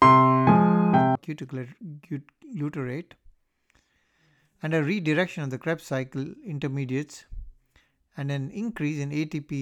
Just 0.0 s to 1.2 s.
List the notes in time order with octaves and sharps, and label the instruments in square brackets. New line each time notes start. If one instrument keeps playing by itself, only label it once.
[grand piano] C3 C6
F3 G#3 G#5
C3 G5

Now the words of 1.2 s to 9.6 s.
ketoglutarate and a redirection of the Krebs cycle intermediates and an increase in ATP